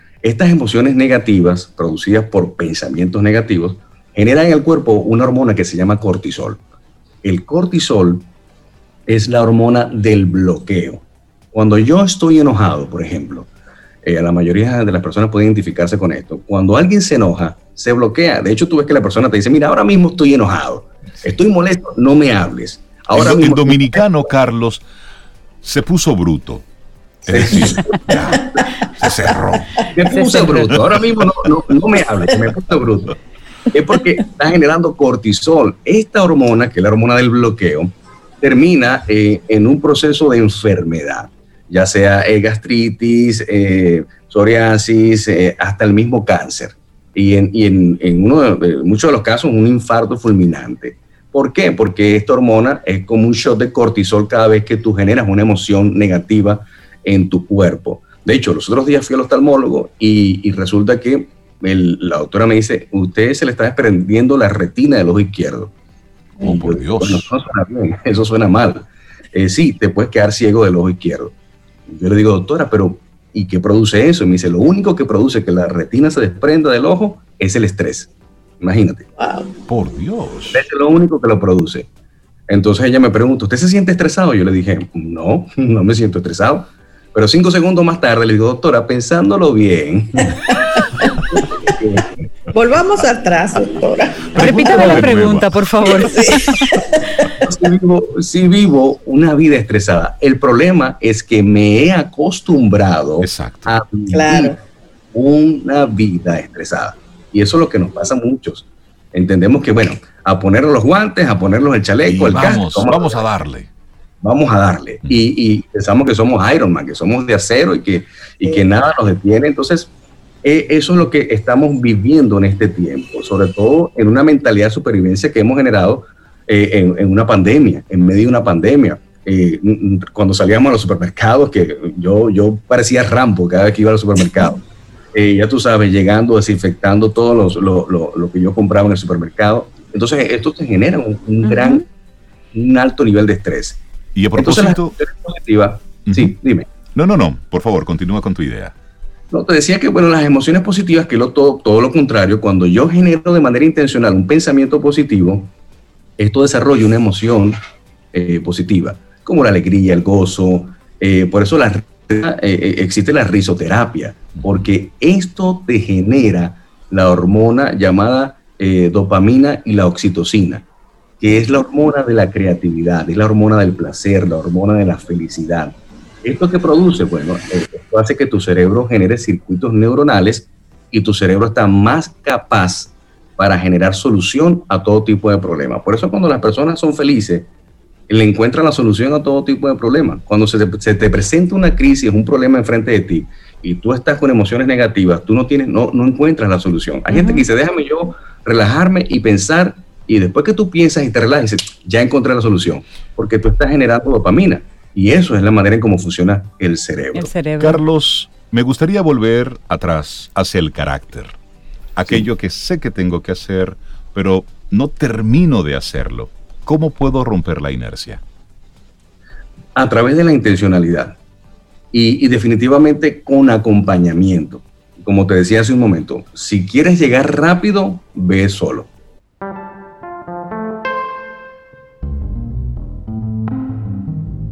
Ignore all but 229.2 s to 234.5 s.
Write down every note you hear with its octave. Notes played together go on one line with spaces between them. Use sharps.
G3
A5
F4
F3
A3
C5
C#2
G1
A#2
B1
E1
A2
A2
C4
A2
G2
D#3
A1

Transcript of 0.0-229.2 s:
Estas emociones negativas, producidas por pensamientos negativos, generan en el cuerpo una hormona que se llama cortisol. El cortisol es la hormona del bloqueo. Cuando yo estoy enojado, por ejemplo, la mayoría de las personas pueden identificarse con esto. Cuando alguien se enoja, se bloquea. De hecho, tú ves que la persona te dice, mira, ahora mismo estoy enojado Estoy molesto, no me hables. Ahora el, dominicano, Carlos, se puso bruto. Es decir, se cerró. Me puse bruto. Ahora mismo no, me hables, me puse bruto. Es porque está generando cortisol. Esta hormona, que es la hormona del bloqueo, termina eh, en un proceso de enfermedad, ya sea eh, gastritis, eh, psoriasis, hasta el mismo cáncer. Y en, muchos de los casos, un infarto fulminante. ¿Por qué? Porque esta hormona es como un shot de cortisol cada vez que tú generas una emoción negativa en tu cuerpo. De hecho, los otros días fui al oftalmólogo y, resulta que la doctora me dice, usted se le está desprendiendo la retina del ojo izquierdo. Oh, por Dios. eso suena bien, eso suena mal. Eh, sí, te puedes quedar ciego del ojo izquierdo. Yo le digo, doctora, pero ¿y qué produce eso? Y me dice, lo único que produce que la retina se desprenda del ojo es el estrés. Imagínate. Por Dios. Es lo único que lo produce. Entonces ella me pregunta, ¿usted se siente estresado? Yo le dije, no, no me siento estresado. Pero cinco segundos más tarde le digo, doctora, pensándolo bien. Volvamos atrás, doctora. Repítame la pregunta, por favor. Si vivo, una vida estresada. El problema es que me he acostumbrado a vivir una vida estresada. Y eso es lo que nos pasa a muchos. Entendemos que, bueno, a ponernos los guantes, a ponernos el chaleco, el vamos, Vamos a darle. Vamos a darle. Y, pensamos que somos Iron Man, que somos de acero y que, y que nada nos detiene. Entonces, eso es lo que estamos viviendo en este tiempo, sobre todo en una mentalidad de supervivencia que hemos generado eh, en, una pandemia, en medio de una pandemia. Eh, cuando salíamos a los supermercados, que yo, yo parecía rampo cada vez que iba al supermercado. ya tú sabes, llegando, desinfectando todo lo, lo, lo, que yo compraba en el supermercado. Entonces, esto te genera un, gran, un alto nivel de estrés. Y a propósito... Sí, dime. No, no, no, por favor, continúa con tu idea. No, te decía que, bueno, las emociones positivas, que lo, todo, todo lo contrario, cuando yo genero de manera intencional un pensamiento positivo, esto desarrolla una emoción eh, positiva, como la alegría, el gozo. Eh, por eso la, eh, existe la risoterapia, porque esto te genera la hormona llamada dopamina y la oxitocina, que es la hormona de la creatividad, es la hormona del placer, la hormona de la felicidad. ¿Esto que produce? Bueno, esto hace que tu cerebro genere circuitos neuronales y tu cerebro está más capaz para generar solución a todo tipo de problemas. Por eso cuando las personas son felices, le encuentran la solución a todo tipo de problemas. Cuando se te, presenta una crisis, un problema enfrente de ti, y tú estás con emociones negativas, tú no, tienes, no, no encuentras la solución. Hay gente que dice, déjame yo relajarme y pensar, y después que tú piensas y te relajas, ya encontré la solución, porque tú estás generando dopamina. Y eso es la manera en cómo funciona el cerebro. Carlos, me gustaría volver atrás hacia el carácter. Aquello que sé que tengo que hacer, pero no termino de hacerlo. ¿Cómo puedo romper la inercia? A través de la intencionalidad y, y definitivamente con acompañamiento. Como te decía hace un momento, si quieres llegar rápido, ve solo.